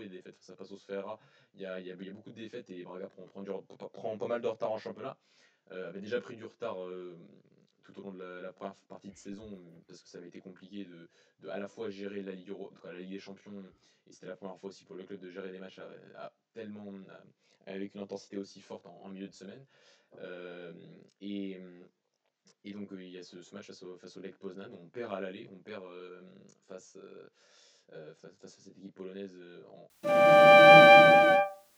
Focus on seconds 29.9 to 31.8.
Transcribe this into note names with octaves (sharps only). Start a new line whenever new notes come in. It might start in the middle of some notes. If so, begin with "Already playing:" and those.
D5 G5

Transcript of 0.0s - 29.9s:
et des défaites face à Passos Ferreira. Il y a, il y a, il y a beaucoup de défaites et Braga prend, prend, du- prend pas mal de retard en championnat. Euh, avait déjà pris du retard euh, tout au long de la, première partie de saison parce que ça avait été compliqué de, de à la fois gérer la Ligue, des Champions et c'était la première fois aussi pour le club de gérer des matchs à, tellement avec une intensité aussi forte en, milieu de semaine. Et, et donc euh, il y a ce, match face au, face au Lech Poznan, on perd à l'aller, on perd euh, face, euh, face, face à cette équipe polonaise en,